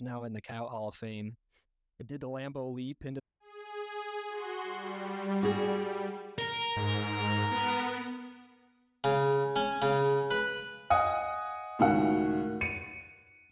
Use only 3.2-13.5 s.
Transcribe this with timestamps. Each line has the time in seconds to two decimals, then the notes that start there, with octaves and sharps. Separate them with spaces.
3.40 G#4
4.29 F#4 C6
4.63 G3
5.43 F#4 G#4
6.39 A#4
6.77 G#2
7.52 B3
9.04 C#3
9.56 C#4
9.82 C#3
10.31 B4
10.90 D#5 F#5 G#5 D#6
11.79 C#2 A2 D#3 F#4 F#5
12.61 C#7 D#7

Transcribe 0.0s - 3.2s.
now in the Cow Hall of Fame. Did the Lambo leap into